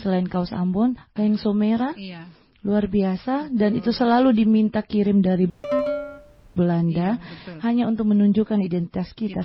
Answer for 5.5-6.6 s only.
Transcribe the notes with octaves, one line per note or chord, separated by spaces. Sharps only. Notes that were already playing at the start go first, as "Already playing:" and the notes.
D5
C4
D5
C#4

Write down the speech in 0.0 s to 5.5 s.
selain kaos Ambon, kain somera. Yeah luar biasa dan itu selalu diminta kirim dari